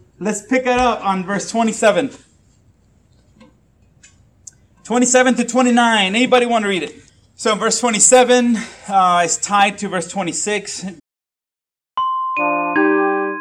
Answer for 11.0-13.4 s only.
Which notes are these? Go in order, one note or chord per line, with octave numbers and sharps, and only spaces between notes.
C6
F3 D4 D#7
G3 D#4 G4 G#6